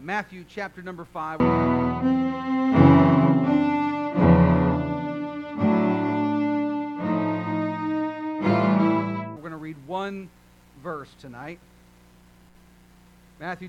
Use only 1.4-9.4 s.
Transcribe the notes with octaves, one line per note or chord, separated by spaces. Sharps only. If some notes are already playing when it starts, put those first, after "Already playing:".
Already playing: E2 B2 F#3 B3
C4
F#2 C#3 E3
D4
E2 C#3 F3 D4
A2 F#3 D4
A2 F3 D#4
A2 E3 G3 F4
E4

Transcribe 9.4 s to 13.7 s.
we're going to read one verse tonight. Matthew